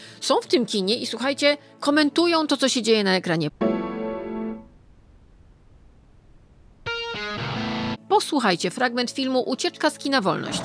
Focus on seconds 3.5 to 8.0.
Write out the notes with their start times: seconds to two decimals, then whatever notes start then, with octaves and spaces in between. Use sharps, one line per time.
3.61 F3 G3 A3 B3 E4 C#5
6.87 A#4
7.15 G#3
7.37 C#2 A#2
7.56 A2 B3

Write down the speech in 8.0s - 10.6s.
Posłuchajcie fragment filmu Ucieczka z kina Wolność.